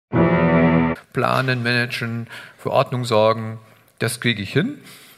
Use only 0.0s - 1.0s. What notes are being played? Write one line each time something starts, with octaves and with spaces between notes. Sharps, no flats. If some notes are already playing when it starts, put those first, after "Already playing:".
E2 B2 E3 F3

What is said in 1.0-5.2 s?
planen, managen, für Ordnung sorgen. Das kriege ich hin.